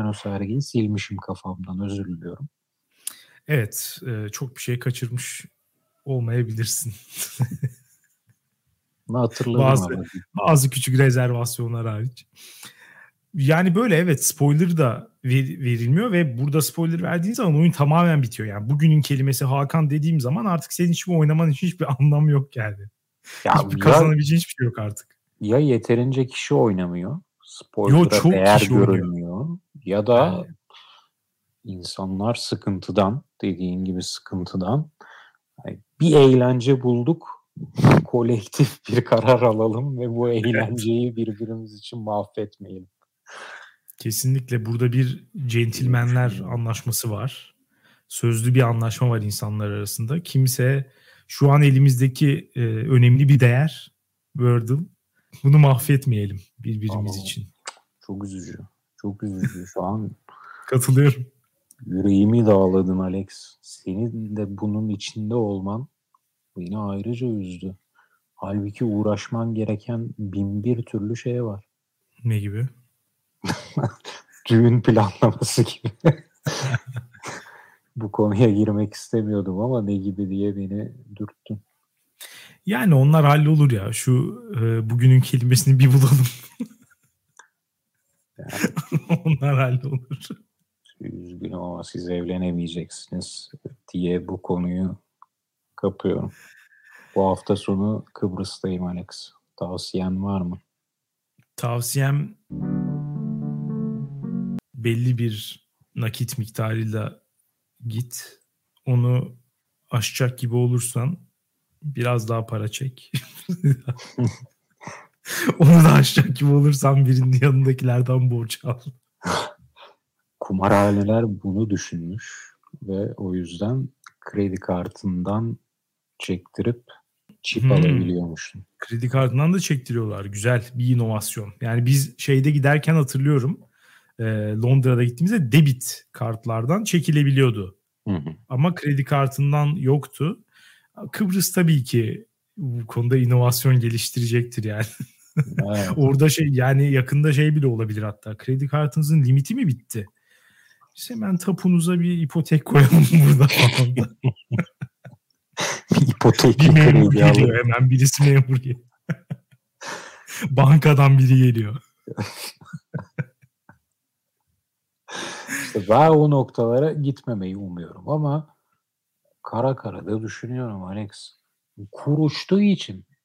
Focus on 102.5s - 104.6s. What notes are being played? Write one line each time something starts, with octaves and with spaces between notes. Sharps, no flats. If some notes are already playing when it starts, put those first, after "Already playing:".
Already playing: D2 D3 F#3 B3 D4
D3 F#3 B3 D4
D3
F3 A3
D3
F3 A3
C#3
F#3 A#3